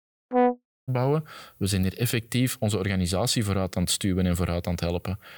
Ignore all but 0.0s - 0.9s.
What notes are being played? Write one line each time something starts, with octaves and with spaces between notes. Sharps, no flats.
B3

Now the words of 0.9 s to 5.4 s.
bouwen. We zijn hier effectief onze organisatie vooruit aan het stuwen en vooruit aan het helpen.